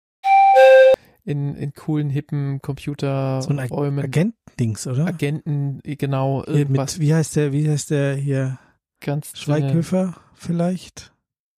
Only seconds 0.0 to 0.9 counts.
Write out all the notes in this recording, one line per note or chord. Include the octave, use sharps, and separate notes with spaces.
G5
C5